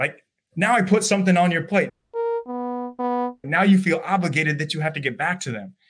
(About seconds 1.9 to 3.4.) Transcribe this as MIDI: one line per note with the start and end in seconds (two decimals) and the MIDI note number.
2.15 2.38 70
2.47 2.87 59
2.99 3.26 59